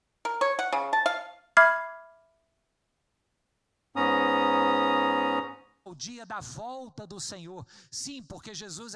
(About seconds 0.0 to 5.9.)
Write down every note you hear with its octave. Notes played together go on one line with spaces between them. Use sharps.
A#4
C#5
F#5
C#3
A5
F5
E5 B5 D6 F6 G#6 C7
G#2 B3 C#4 A#5 D#6